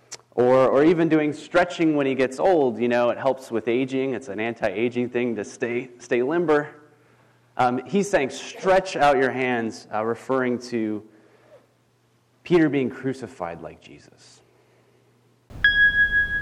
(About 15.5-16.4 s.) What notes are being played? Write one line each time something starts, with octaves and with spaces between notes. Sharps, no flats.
G#6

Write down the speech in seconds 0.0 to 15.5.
Or, or even doing stretching when he gets old. You know, it helps with aging. It's an anti aging thing to stay, stay limber. Um, he's saying, stretch out your hands, uh, referring to Peter being crucified like Jesus.